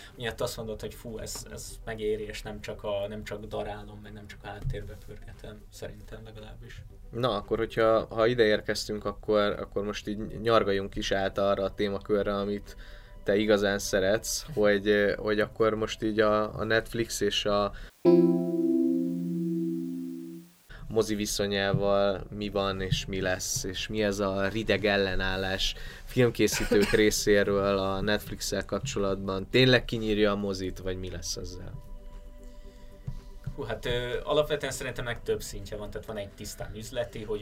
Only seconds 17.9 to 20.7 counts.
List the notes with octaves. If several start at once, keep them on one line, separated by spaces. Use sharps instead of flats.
F3 C4 E4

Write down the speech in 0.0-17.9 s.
miatt azt mondod, hogy fú, ez, ez megéri, és nem csak, a, nem csak darálom, meg nem csak csak háttérbe pörgetem, szerintem legalábbis. Na, akkor hogyha ha ide érkeztünk, akkor, akkor most így nyargaljunk is át arra a témakörre, amit te igazán szeretsz, hogy, hogy akkor most így a, a Netflix és a